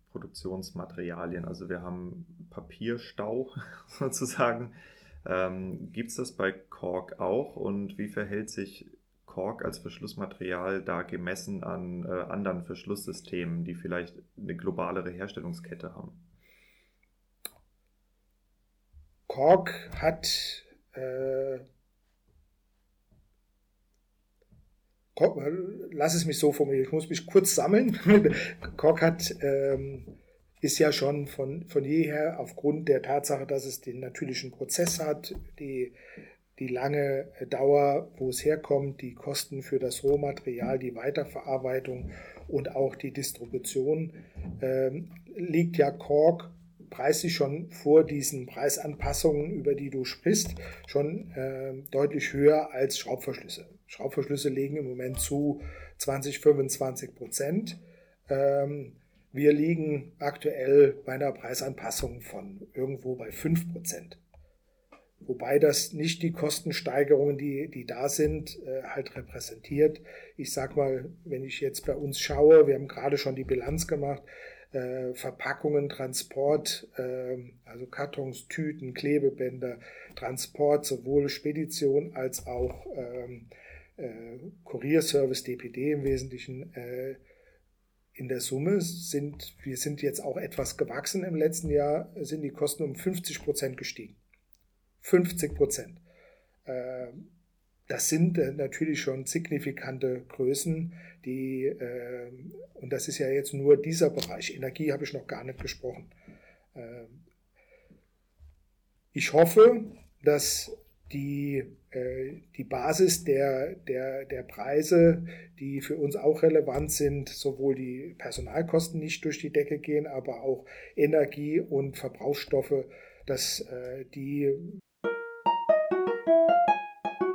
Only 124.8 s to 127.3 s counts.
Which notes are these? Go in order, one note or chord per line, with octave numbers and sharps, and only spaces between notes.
A#4
A#5
D#5
F#4
A#4
E4
F5
G#5
G#5
F#4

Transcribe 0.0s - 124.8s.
Produktionsmaterialien. Also wir haben Papierstau sozusagen. Ähm, Gibt es das bei Kork auch und wie verhält sich Kork als Verschlussmaterial da gemessen an äh, anderen Verschlusssystemen, die vielleicht eine globalere Herstellungskette haben? Kork hat äh, lass es mich so formulieren, ich muss mich kurz sammeln. Kork hat, ähm, ist ja schon von, von jeher aufgrund der Tatsache, dass es den natürlichen Prozess hat, die die lange Dauer, wo es herkommt, die Kosten für das Rohmaterial, die Weiterverarbeitung und auch die Distribution, äh, liegt ja Kork preislich schon vor diesen Preisanpassungen, über die du sprichst, schon äh, deutlich höher als Schraubverschlüsse. Schraubverschlüsse legen im Moment zu 20, 25 Prozent. Ähm, wir liegen aktuell bei einer Preisanpassung von irgendwo bei 5 Prozent. Wobei das nicht die Kostensteigerungen, die, die da sind, äh, halt repräsentiert. Ich sag mal, wenn ich jetzt bei uns schaue, wir haben gerade schon die Bilanz gemacht, äh, Verpackungen, Transport, äh, also Kartons, Tüten, Klebebänder, Transport, sowohl Spedition als auch ähm, äh, Kurierservice, DPD im Wesentlichen. Äh, in der Summe sind, wir sind jetzt auch etwas gewachsen im letzten Jahr, sind die Kosten um 50 Prozent gestiegen. 50 Prozent. Ähm, das sind äh, natürlich schon signifikante Größen, die, ähm, und das ist ja jetzt nur dieser Bereich. Energie habe ich noch gar nicht gesprochen. Ähm, ich hoffe, dass die, äh, die Basis der, der, der Preise, die für uns auch relevant sind, sowohl die Personalkosten nicht durch die Decke gehen, aber auch Energie und Verbrauchsstoffe, dass äh, die,